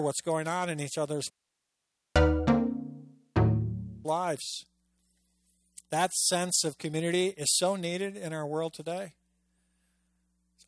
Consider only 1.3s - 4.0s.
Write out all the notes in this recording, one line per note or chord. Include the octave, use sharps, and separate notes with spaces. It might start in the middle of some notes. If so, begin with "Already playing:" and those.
D#2 D#4 B4 D5 F#5 F6
D3 A#3 C4
D#2 A2 F#3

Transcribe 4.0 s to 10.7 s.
lives. That sense of community is so needed in our world today. It's